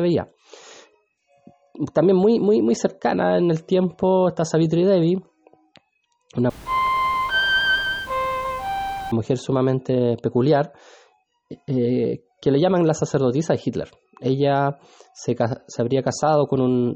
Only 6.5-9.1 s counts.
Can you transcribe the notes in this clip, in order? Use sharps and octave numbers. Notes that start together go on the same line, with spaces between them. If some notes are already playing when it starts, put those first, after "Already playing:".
C6
G6
C5
G5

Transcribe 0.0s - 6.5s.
veía. También muy, muy, muy cercana en el tiempo está Savitri Devi, una